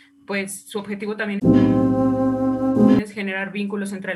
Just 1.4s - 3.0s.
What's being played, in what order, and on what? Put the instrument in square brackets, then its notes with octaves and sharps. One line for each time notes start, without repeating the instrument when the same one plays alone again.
[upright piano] B1 A2 E3 G3 B3 [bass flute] C4
[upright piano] B2 G#3 B3 [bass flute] C4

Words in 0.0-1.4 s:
pues su objetivo también